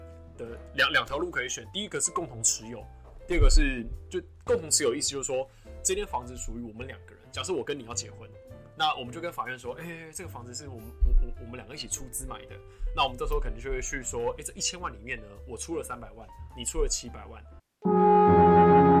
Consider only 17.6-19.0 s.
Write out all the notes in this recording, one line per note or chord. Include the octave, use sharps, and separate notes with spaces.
F#3 G#4
F2
C#3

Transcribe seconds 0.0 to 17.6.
的两两条路可以选，第一个是共同持有，第二个是就共同持有，意思就是说这间房子属于我们两个人。假设我跟你要结婚，那我们就跟法院说，哎，这个房子是我们我我我们两个一起出资买的。那我们这时候肯定就会去说，哎，这一千万里面呢，我出了三百万，你出了七百万。